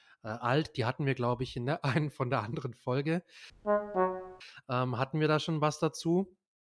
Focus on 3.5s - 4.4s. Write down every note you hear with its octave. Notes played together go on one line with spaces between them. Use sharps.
G#3
F#3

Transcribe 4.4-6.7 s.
Ähm, hatten wir da schon was dazu?